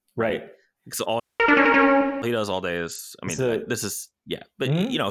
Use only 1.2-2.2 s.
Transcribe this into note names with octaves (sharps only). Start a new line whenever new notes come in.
A#4
D4
C#4
A#4
C#4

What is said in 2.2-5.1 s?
he does all day is, I mean, So- this is yeah, but Mhm. you know,